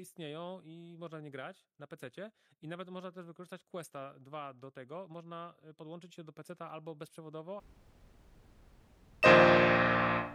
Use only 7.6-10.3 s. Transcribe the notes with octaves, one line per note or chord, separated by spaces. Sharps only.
A#1 D#2 A#2 C5 D#5 E7